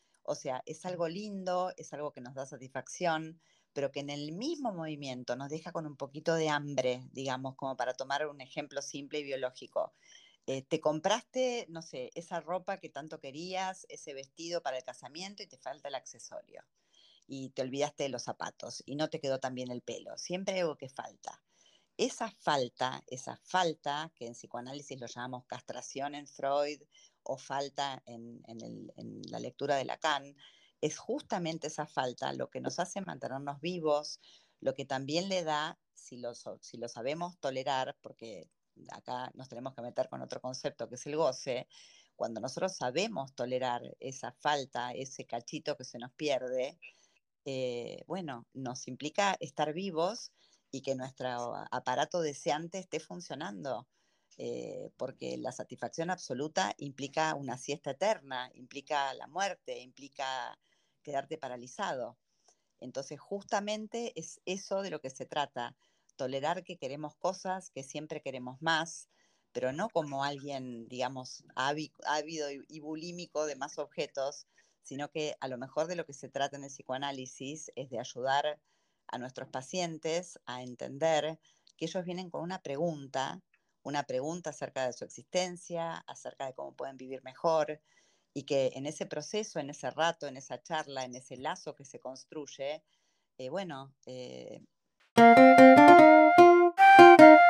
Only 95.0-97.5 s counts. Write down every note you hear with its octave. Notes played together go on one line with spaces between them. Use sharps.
A#3 F5
C4
C4
D4
F4
D#4
F4
G5
F4
D#4 F5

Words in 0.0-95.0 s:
o sea, es algo lindo, es algo que nos da satisfacción, pero que en el mismo movimiento nos deja con un poquito de hambre, digamos, como para tomar un ejemplo simple y biológico. Eh, te compraste, no sé, esa ropa que tanto querías, ese vestido para el casamiento y te falta el accesorio. Y te olvidaste de los zapatos y no te quedó tan bien el pelo. Siempre hay algo que falta esa falta, esa falta, que en psicoanálisis lo llamamos castración en Freud o falta en, la lectura de Lacan, es justamente esa falta lo que nos hace mantenernos vivos, lo que también le da, si lo, si lo sabemos tolerar, porque acá nos tenemos que meter con otro concepto que es el goce, cuando nosotros sabemos tolerar esa falta, ese cachito que se nos pierde, eh, bueno, nos implica estar vivos y que nuestro aparato deseante esté funcionando. Eh, porque la satisfacción absoluta implica una siesta eterna, implica la muerte, implica quedarte paralizado. Entonces, justamente es eso de lo que se trata, tolerar que queremos cosas, que siempre queremos más, pero no como alguien, digamos, ávido y bulímico de más objetos, sino que a lo mejor de lo que se trata en el psicoanálisis es de ayudar a nuestros pacientes a entender que ellos vienen con una pregunta, una pregunta acerca de su existencia, acerca de cómo pueden vivir mejor, y que en ese proceso, en ese rato, en esa charla, en ese lazo que se construye, eh, bueno, eh,